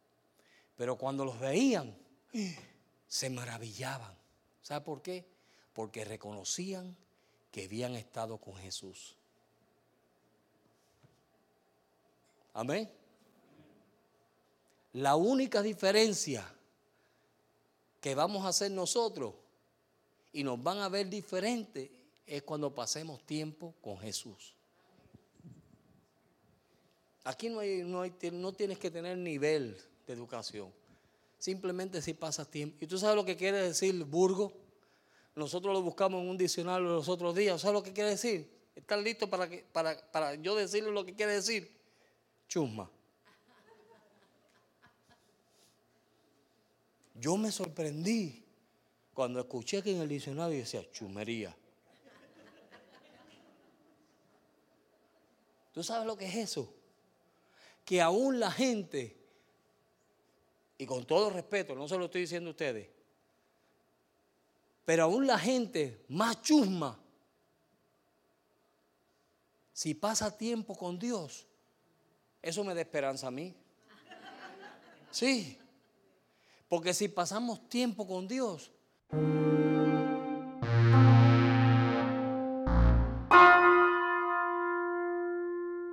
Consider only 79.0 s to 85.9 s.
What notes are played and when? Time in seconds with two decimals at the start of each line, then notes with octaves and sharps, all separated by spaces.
79.13 D#3 C4 D4 A#4
80.62 A#2
80.93 C4
82.67 A#1
83.31 F4 B5 D#6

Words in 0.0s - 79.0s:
Pero cuando los veían, se maravillaban. ¿Sabe por qué? Porque reconocían que habían estado con Jesús. Amén. La única diferencia que vamos a hacer nosotros y nos van a ver diferente es cuando pasemos tiempo con Jesús. Aquí no, hay, no, no tienes que tener nivel de educación. Simplemente si pasas tiempo. ¿Y tú sabes lo que quiere decir burgo? Nosotros lo buscamos en un diccionario los otros días. ¿Sabes lo que quiere decir? ¿Están listos para, que, para, para yo decirle lo que quiere decir? Chusma. Yo me sorprendí cuando escuché que en el diccionario decía chumería. ¿Tú sabes lo que es eso? Que aún la gente, y con todo respeto, no se lo estoy diciendo a ustedes, pero aún la gente más chusma, si pasa tiempo con Dios, eso me da esperanza a mí. Sí, porque si pasamos tiempo con Dios,